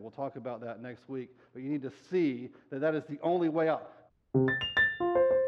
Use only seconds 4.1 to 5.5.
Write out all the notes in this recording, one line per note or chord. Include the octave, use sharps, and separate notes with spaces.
C3
A6
F7
A6
F4
C5
C5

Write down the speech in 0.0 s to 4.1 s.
We'll talk about that next week, but you need to see that that is the only way out.